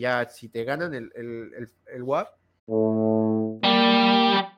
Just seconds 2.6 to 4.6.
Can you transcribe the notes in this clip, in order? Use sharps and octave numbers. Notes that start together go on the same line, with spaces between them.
A2
G3 A#3 G4